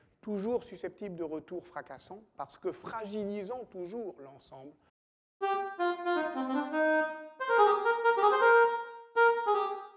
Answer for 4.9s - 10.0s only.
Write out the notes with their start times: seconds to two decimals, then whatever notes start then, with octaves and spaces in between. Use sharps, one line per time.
5.42 G4
5.79 F4
6.05 F4
6.16 D#4
6.35 C4
6.48 C4
6.54 D4
6.72 D#4
7.40 C5
7.49 A#4
7.58 G#4
7.66 G4
7.85 A#4
8.04 A#4
8.17 G4
8.22 G#4
8.32 C5
8.41 A#4
9.16 A#4
9.47 G#4
9.54 G4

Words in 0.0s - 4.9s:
toujours susceptible de retour fracassant, parce que fragilisant toujours l'ensemble